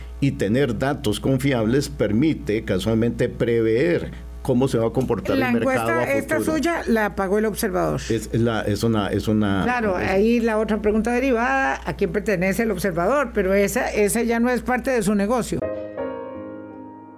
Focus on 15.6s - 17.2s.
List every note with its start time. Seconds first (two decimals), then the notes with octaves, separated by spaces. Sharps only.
15.62 G#2 C5 D#5
15.97 C4 A#4 C#5
16.35 G#2
16.71 C4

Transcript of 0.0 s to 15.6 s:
y tener datos confiables permite casualmente prever cómo se va a comportar la el mercado. Encuesta esta suya la pagó el observador. Es, la, es, una, es una. Claro, ahí la otra pregunta derivada, ¿a quién pertenece el observador? Pero esa, esa ya no es parte de su negocio.